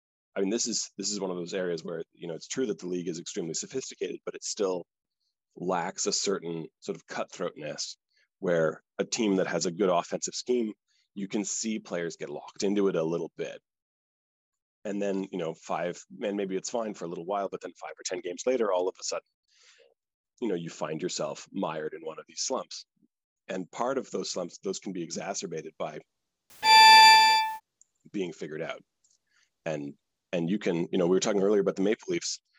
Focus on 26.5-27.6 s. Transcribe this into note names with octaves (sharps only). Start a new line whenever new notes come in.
A5 D7